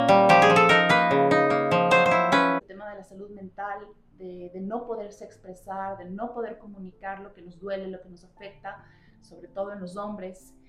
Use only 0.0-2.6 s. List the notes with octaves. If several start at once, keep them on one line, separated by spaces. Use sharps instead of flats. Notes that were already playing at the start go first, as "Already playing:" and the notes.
Already playing: A#2 A#3 C#4
G3
F3 G4
G#4
F3
A4
D#4 A#4
A#3 B4
C#3
D#4
A#3
F3
F#3 C5
C5
E4
C#4 B4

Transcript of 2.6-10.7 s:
tema de la salud mental, de, no poderse expresar, de no poder comunicar lo que nos duele, lo que nos afecta, sobre todo en los hombres,